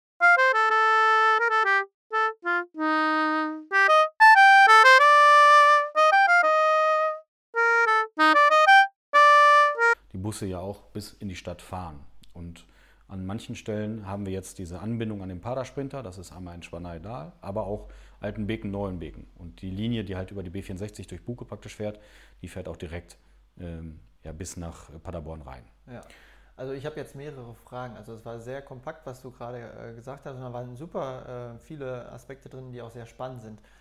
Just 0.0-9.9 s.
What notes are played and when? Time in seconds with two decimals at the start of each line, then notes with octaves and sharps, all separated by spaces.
0.22 F5
0.38 C5
0.54 A4
0.70 A4
1.40 A#4
1.49 A4
1.65 G4
2.13 A4
2.45 F4
2.77 D#4
3.72 G4
3.88 D#5
4.20 A5
4.36 G5
4.68 A4
4.85 C5
4.99 D5
5.96 D#5
6.12 G5
6.28 F5
6.43 D#5
7.56 A#4
7.87 A4
8.19 D#4
8.34 D5
8.50 D#5
8.67 G5
9.14 D5
9.78 A#4